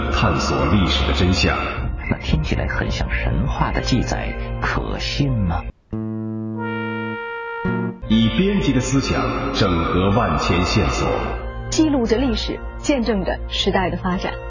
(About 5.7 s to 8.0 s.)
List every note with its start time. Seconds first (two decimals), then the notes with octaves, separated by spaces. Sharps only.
5.93 A2
6.57 A#4
7.65 A#2 F#3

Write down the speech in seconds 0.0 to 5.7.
探索历史的真相，那听起来很像神话的记载，可信吗？